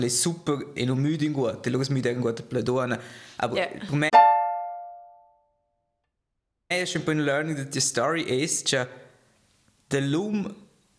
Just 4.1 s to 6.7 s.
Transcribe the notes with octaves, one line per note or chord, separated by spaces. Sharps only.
D5 F5 A5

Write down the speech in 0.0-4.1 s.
è super e non müde in guarda luga müde in guarda per donna aber Yeah.